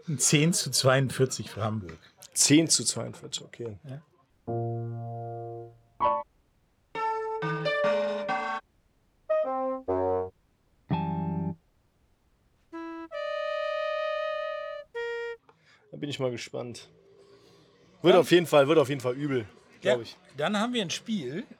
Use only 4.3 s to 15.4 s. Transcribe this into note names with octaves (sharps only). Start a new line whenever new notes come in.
A#2
D5 A5 B5 C#6
A4
D#3
D5
G#3
A3
D#5
C4
F#2
F#2 E3 G3 G#5 A5
E4
D5 D#5
A#4